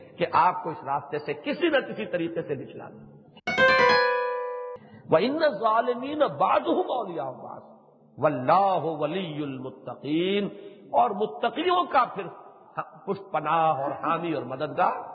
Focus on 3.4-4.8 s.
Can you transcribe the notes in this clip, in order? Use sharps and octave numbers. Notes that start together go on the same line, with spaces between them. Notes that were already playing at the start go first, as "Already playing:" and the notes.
F#5
C5
D5
B4
G#5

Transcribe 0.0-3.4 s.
کہ آپ کو اس راستے سے کسی نہ کسی طریقے سے نچلا دیں